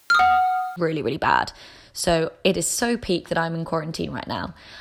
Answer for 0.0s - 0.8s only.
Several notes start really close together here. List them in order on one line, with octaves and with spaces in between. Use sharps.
F6 D#6 F#5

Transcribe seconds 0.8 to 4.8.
really, really bad. So it is so peak that I'm in quarantine right now